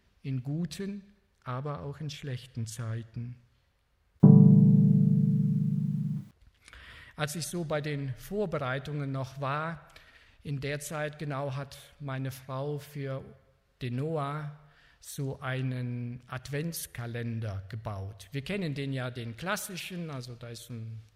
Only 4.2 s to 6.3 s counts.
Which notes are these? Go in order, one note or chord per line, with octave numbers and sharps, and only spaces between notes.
A#2 D3 E3 G3 A3